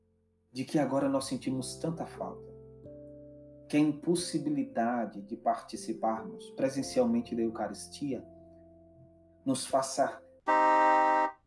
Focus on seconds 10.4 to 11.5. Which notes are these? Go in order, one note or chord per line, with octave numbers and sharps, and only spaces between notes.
C4 D#4 G4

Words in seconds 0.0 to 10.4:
de que agora nós sentimos tanta falta que a impossibilidade de participarmos presencialmente da Eucaristia nos faça